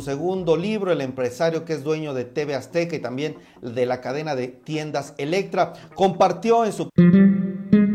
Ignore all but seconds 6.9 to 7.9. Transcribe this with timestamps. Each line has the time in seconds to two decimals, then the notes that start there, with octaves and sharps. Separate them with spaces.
6.98 F3
7.13 G3
7.73 G#3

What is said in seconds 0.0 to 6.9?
segundo libro, El empresario que es dueño de TV Azteca y también de la cadena de tiendas Electra. Compartió en su